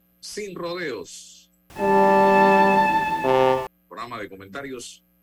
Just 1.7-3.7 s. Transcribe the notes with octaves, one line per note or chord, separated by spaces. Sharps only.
G3 A5
C3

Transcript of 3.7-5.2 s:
Programa de comentarios,